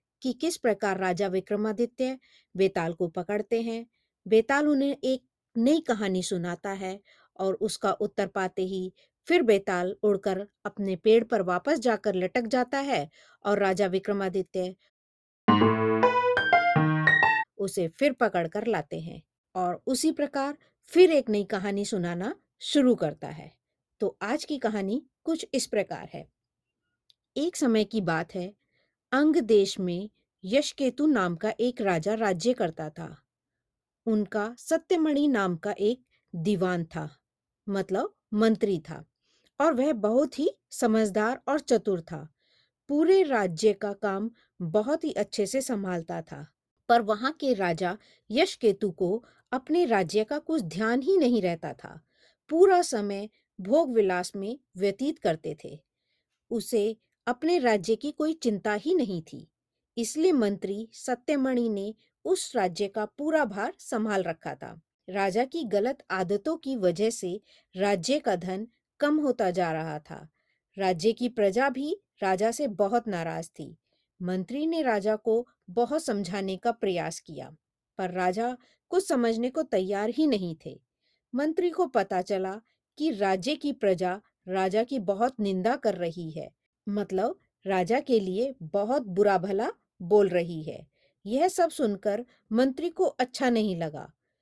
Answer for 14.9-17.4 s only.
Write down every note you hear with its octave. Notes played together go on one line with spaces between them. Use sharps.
G#2
A2
B4
G6
F5
D#3
A#6
A5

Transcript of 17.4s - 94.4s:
उसे फिर पकड़कर लाते हैं और उसी प्रकार फिर एक नई कहानी सुनाना शुरू करता है। तो आज की कहानी कुछ इस प्रकार है। एक समय की बात है, अंग देश में यशकेतु नाम का एक राजा राज्य करता था। उनका सत्यमणि नाम का एक दीवान था मतलब मंत्री था, और वह बहुत ही समझदार और चतुर था। पूरे राज्य का काम बहुत ही अच्छे से संभालता था, पर वहाँ के राजा यशकेतु को अपने राज्य का कुछ ध्यान ही नहीं रहता था। पूरा समय भोग विलास में व्यतीत करते थे। उसे अपने राज्य की कोई चिंता ही नहीं थी, इसलिए मंत्री सत्यमणि ने उस राज्य का पूरा भार संभाल रखा था। राजा की गलत आदतों की वजह से राज्य का धन कम होता जा रहा था। राज्य की प्रजा भी राजा से बहुत नाराज़ थी। मंत्री ने राजा को बहुत समझाने का प्रयास किया, पर राजा कुछ समझने को तैयार ही नहीं थे। मंत्री को पता चला कि राज्य की प्रजा राजा की बहुत निंदा कर रही है। मतलब राजा के लिए बहुत बुरा भला बोल रही है। यह सब सुनकर मंत्री को अच्छा नहीं लगा।